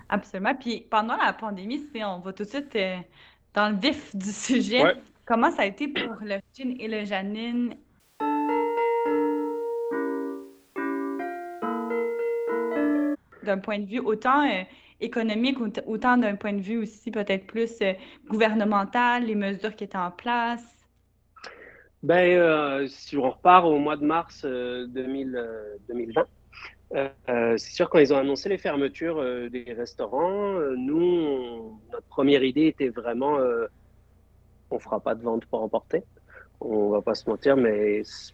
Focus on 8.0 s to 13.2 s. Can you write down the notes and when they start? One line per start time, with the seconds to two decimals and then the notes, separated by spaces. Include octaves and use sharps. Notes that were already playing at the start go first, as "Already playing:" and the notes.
8.20 D4 A4 A5
8.49 A#4 A#5
8.77 A#4 A#5
9.06 D4 A4 A#4 A#5
9.91 C#4 E4 G4
10.76 C#4 E4 G4
11.19 F4 F5
11.62 A#3 E4 A4
11.90 A#4
12.19 A#4
12.47 A#3 E4 A4 A#4
12.71 E5
12.76 D4 D5
12.95 C#5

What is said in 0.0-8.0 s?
Absolument. Puis pendant la pandémie, on va tout de suite euh, dans le vif du sujet. Comment ça a été pour le Chine et le Janine